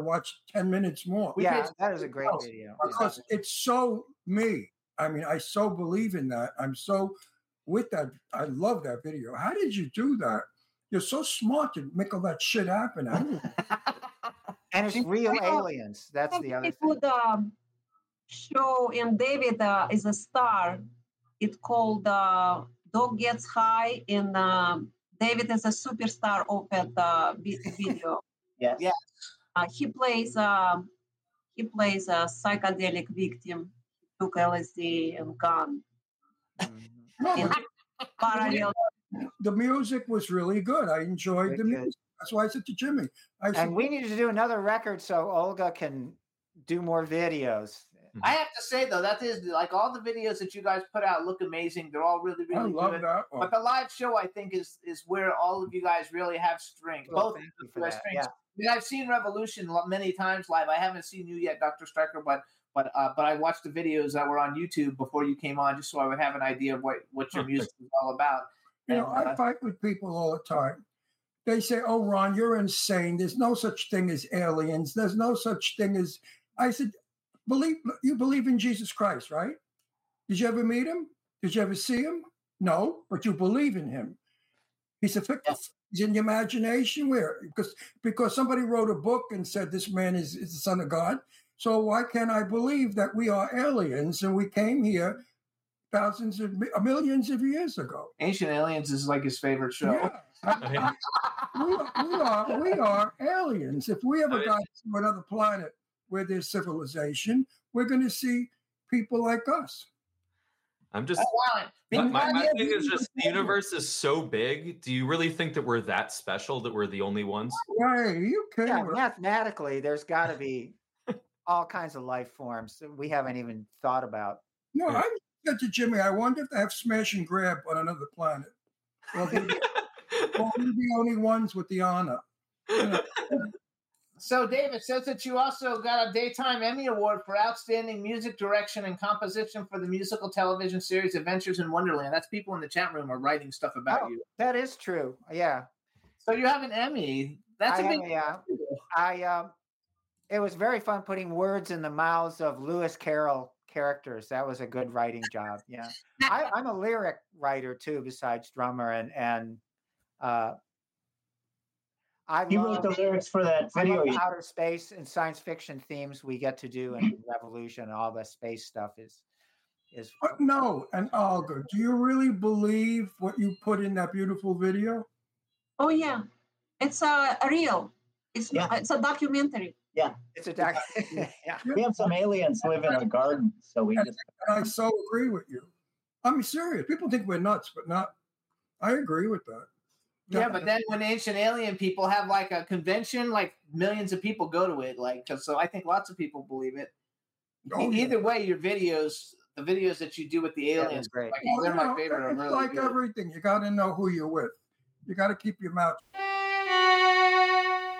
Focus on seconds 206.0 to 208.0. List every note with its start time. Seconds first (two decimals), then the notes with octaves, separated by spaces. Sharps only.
206.15 G4
206.68 F#4